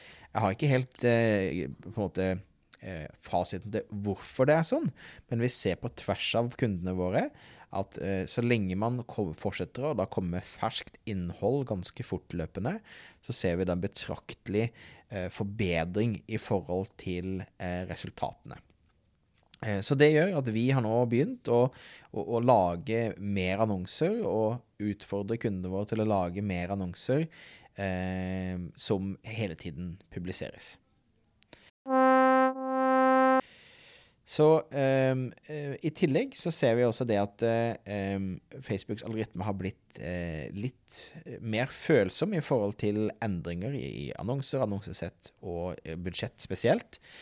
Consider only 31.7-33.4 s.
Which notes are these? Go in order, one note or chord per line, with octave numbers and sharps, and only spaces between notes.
C4
C4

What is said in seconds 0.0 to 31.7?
Jeg har ikke helt eh, på en måte eh, fasiten til hvorfor det er sånn, men vi ser på tvers av kundene våre at eh, så lenge man fortsetter å da komme med ferskt innhold ganske fortløpende, så ser vi da en betraktelig forbedring i forhold til resultatene. Eh, så det gjør at vi har nå begynt å, å, å, lage mer annonser, og utfordre kundene våre til å lage mer annonser eh, som hele tiden publiseres.